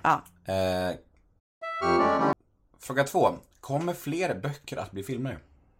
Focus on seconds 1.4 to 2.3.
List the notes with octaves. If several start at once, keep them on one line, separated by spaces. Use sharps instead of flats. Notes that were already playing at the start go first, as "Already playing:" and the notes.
E5
F2 G4 C#6 F6
G#3 A3 C#4 D5
D3 E3 G3 C#4 G4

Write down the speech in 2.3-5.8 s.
fråga två. Kommer fler böcker att bli filmer?